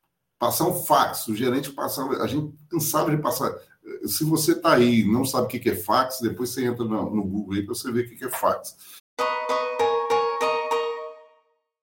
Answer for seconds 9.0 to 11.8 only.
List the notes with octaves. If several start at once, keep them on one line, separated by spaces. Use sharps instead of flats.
B4 D#5 A#5 C#6
B4 D#5 A#5 C#6
A#4 C#5 G#5
A#4 C#5 G#5
A#4 D#5 A#5 C#6
A#4 D#5 A#5 C#6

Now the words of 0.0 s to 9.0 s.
Passar um fax. O gerente passava. A gente cansava de passar. Se você está aí não sabe o que é fax, depois você entra no, no Google aí para você ver o que é fax